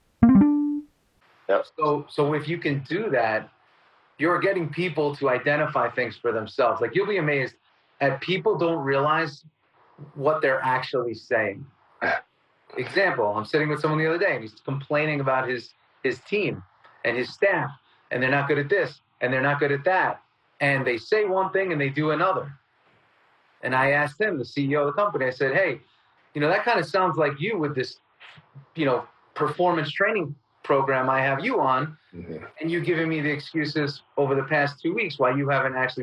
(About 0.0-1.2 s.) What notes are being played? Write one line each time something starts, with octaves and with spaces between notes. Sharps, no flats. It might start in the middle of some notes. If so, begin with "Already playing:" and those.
A#3
C4
G3
D4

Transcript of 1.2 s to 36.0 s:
Yep. So, so if you can do that, you're getting people to identify things for themselves. Like you'll be amazed at people don't realize what they're actually saying. Example: I'm sitting with someone the other day, and he's complaining about his his team and his staff, and they're not good at this, and they're not good at that, and they say one thing and they do another. And I asked him, the CEO of the company, I said, hey, you know, that kind of sounds like you with this, you know, performance training program I have you on. Mm-hmm. And you giving me the excuses over the past two weeks why you haven't actually